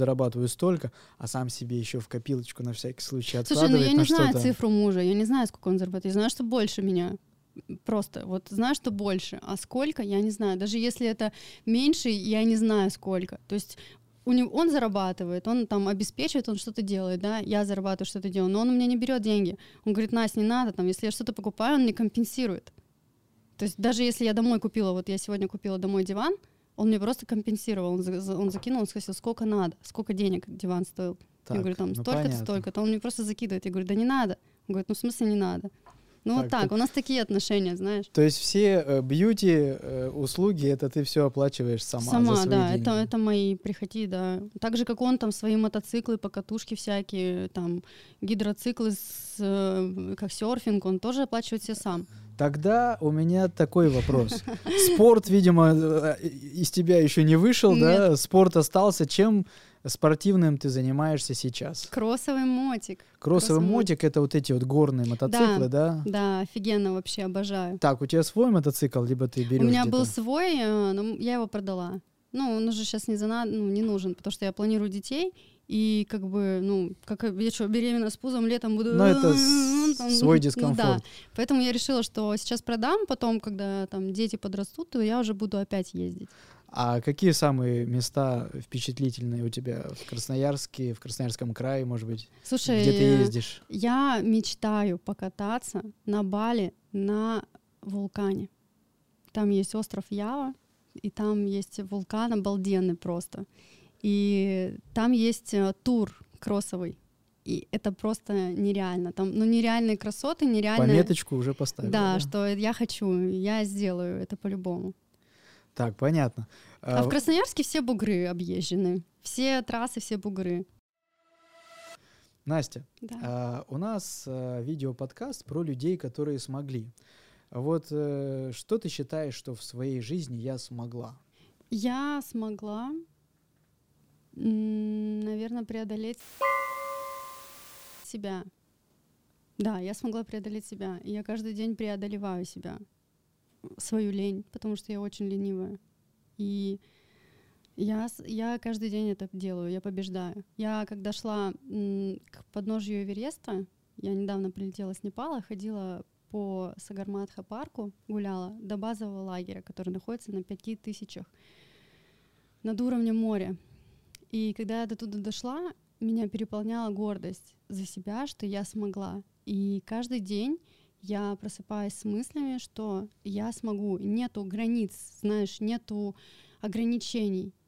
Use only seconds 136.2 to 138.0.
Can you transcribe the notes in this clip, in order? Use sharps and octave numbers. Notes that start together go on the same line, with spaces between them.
C#5 C6 D6 B6 C7